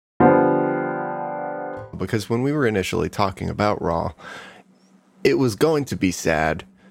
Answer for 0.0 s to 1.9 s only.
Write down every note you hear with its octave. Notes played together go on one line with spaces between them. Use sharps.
D3 F3 G3 B3 C5